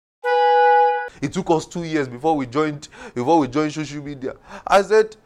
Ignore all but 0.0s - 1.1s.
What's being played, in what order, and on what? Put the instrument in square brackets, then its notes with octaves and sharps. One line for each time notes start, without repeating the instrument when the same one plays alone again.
[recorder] B4 [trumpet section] G#5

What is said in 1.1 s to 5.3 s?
It took us two years before we joined, before we joined social media. I said,